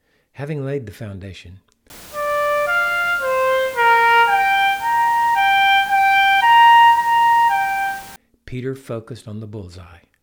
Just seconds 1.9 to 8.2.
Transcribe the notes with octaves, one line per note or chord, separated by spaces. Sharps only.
D5
F5
C5
A#4
G5
A#5
G5
G5
A#5
A#5
G5